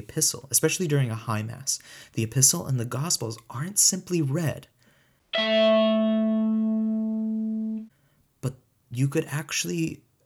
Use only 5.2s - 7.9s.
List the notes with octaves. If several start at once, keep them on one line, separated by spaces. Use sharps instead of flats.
A3 E5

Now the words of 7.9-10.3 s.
but you could actually